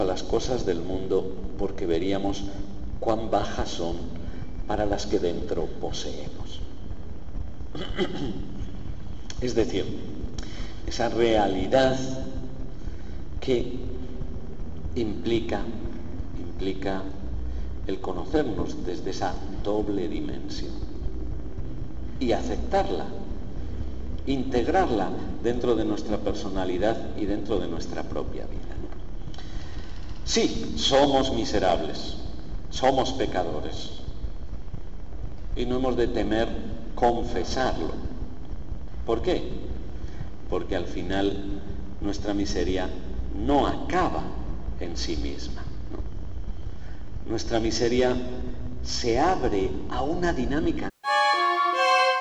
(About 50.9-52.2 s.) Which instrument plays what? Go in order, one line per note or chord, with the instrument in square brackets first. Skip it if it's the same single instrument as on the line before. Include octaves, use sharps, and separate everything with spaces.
[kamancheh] D5 G#5 [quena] C#6
[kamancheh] F4
C5 F#5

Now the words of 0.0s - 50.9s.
las cosas del mundo porque veríamos cuán bajas son para las que dentro poseemos. Es decir, esa realidad que implica, implica el conocernos desde esa doble dimensión y aceptarla, integrarla dentro de nuestra personalidad y dentro de nuestra propia vida. Sí, somos miserables, somos pecadores y no hemos de temer confesarlo. ¿Por qué? Porque al final nuestra miseria no acaba en sí misma. Nuestra miseria se abre a una dinámica